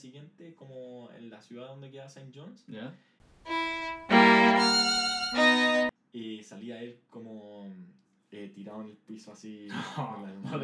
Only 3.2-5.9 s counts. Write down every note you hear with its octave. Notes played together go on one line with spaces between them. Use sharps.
E4
G3 A#3 E4 G4
F#5 F6
B3 D#4 D#5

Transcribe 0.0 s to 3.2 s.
siguiente, como en la ciudad donde queda St. John's, Ya.